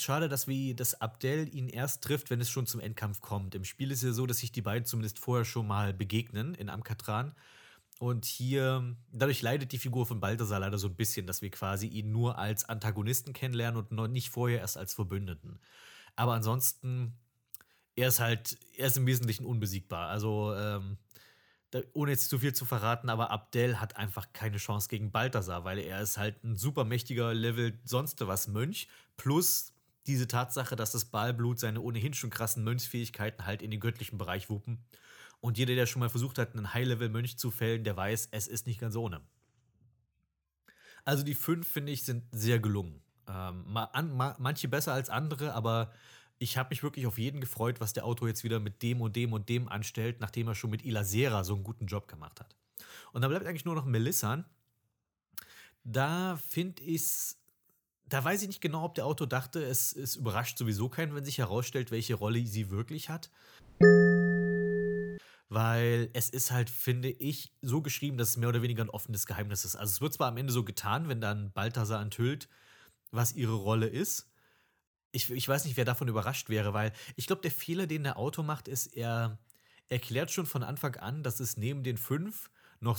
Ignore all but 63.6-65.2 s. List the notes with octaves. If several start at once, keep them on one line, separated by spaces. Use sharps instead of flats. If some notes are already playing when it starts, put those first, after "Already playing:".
F3 G#4 A6